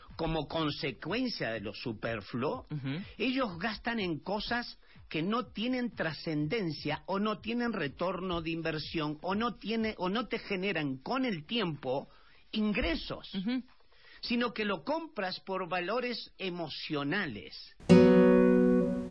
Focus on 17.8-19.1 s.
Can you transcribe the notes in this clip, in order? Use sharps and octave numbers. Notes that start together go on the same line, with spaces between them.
F#3 B3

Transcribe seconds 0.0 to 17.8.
como consecuencia de lo superfluo, ellos gastan en cosas que no tienen trascendencia o no tienen retorno de inversión o no tiene o no te generan con el tiempo ingresos, sino que lo compras por valores emocionales.